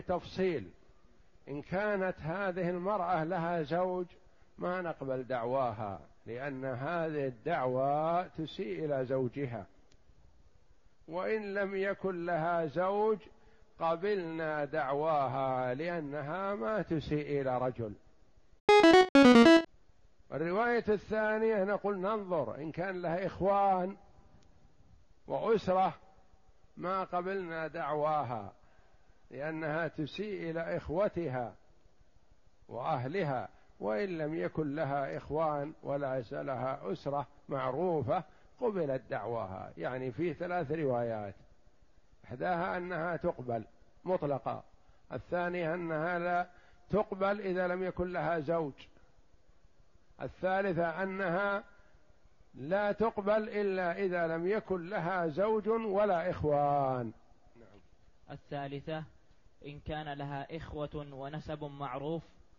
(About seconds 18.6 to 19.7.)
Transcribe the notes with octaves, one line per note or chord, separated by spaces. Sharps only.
G#4
E4
F#4
C#4
B3
A#3
E4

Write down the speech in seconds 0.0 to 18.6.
تفصيل إن كانت هذه المرأة لها زوج ما نقبل دعواها لأن هذه الدعوة تسيء إلى زوجها. وإن لم يكن لها زوج قبلنا دعواها لأنها ما تسيء إلى رجل.